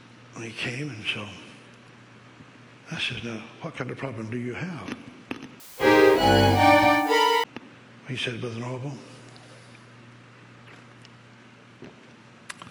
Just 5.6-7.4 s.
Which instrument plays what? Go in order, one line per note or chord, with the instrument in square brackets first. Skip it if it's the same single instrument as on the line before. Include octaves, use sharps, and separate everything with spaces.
[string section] D#4 G4 G#4 A#4 C5
G1 C2 E4 G#5 F#6
D4 D#4 D5 F#5 G5
A4 A#4 B5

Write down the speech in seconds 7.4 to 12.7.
He said, Brother Norval,